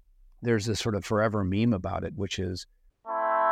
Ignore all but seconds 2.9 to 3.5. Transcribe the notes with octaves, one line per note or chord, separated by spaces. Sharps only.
A3 C4 E4